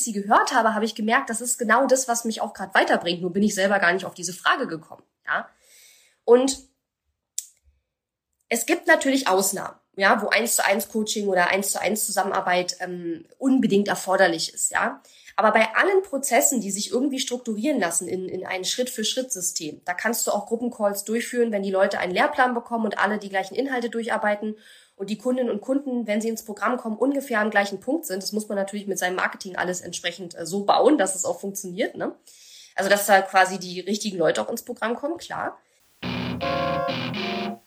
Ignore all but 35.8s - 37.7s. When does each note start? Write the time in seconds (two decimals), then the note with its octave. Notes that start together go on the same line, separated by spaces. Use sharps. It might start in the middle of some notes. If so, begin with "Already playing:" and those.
36.03 F2 B2 F#3
36.42 E2 D3 E3 C5 C#5 F5
36.89 B2 E3 C4
37.15 A#2 G#3 F#4 G4